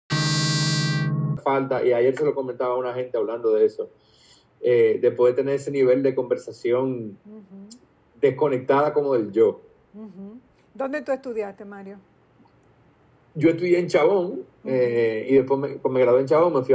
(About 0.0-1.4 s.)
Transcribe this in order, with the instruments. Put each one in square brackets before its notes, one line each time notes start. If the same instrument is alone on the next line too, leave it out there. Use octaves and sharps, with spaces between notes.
[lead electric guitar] C#2 D#3 [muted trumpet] G4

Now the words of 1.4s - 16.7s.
falta, y ayer se lo comentaba a una gente hablando de eso, eh, de poder tener ese nivel de conversación desconectada como del yo. ¿Dónde tú estudiaste, Mario? Yo estudié en Chabón eh, y después me, pues me, gradué en Chabón, me fui